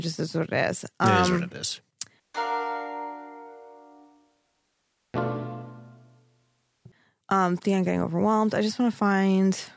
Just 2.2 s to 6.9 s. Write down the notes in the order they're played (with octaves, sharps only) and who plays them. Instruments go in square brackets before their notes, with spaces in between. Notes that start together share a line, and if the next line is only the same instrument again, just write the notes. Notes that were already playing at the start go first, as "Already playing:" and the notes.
[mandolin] D4 F#4 A#4 F5
[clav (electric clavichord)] B2 A3 D4 F4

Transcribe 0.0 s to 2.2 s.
It just is what it is. It Um, is what it is.